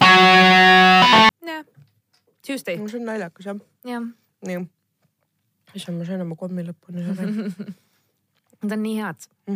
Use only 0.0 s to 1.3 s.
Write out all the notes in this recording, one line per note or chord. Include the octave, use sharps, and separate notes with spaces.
F#3
B3
A3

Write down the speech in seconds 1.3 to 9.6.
jah, Tuesday, see on naljakas jah. jah, nii. issand, ma sain oma kommi lõpuni need on nii head, mm.